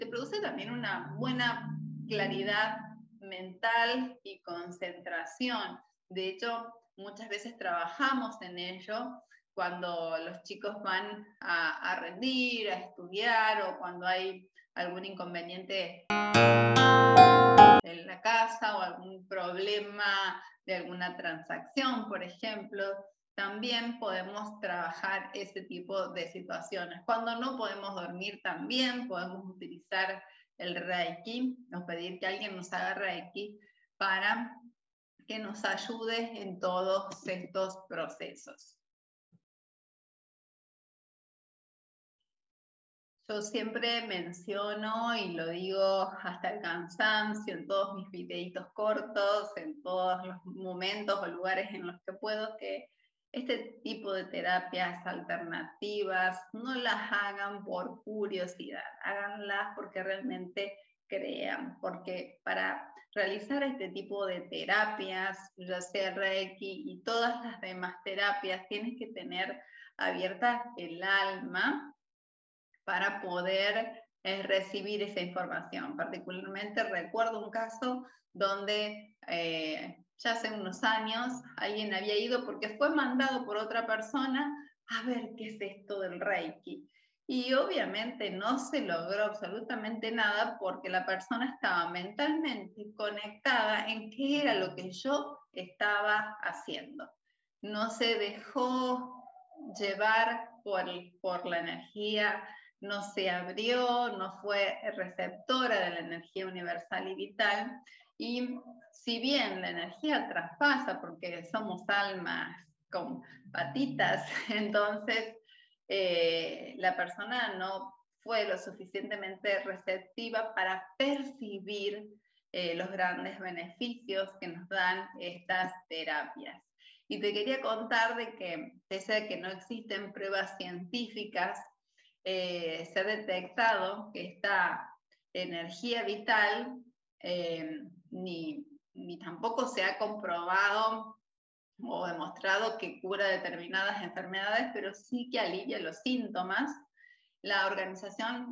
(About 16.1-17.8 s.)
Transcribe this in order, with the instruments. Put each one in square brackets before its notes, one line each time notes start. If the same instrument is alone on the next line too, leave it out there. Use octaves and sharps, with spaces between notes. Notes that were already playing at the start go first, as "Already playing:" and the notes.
Already playing: [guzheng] G#3 F4
A#2
C4
[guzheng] F4 [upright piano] F#5
[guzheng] G#3 [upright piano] G#5